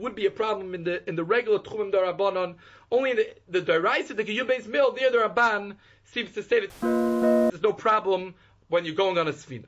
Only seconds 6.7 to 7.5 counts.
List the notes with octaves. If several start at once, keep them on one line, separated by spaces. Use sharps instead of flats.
A#3 F4 B4 D#5
A#3 F4 B4 D#5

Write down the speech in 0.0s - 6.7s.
would be a problem in the in the regular Tchumim Darabanon. Only in the the Daraisa, the Giyube's mill, there the Ramban seems to say that